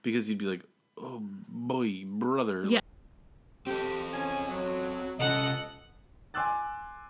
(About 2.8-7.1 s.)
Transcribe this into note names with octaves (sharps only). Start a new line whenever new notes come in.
C4 G4 A4
C#3 C#4 G#5
F#3
C3 C#4 F4 A4 D#5 F#5
G#5 C6 D6 E6 F#6 A6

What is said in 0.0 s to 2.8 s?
because you'd be like, oh boy, brother, Yeah.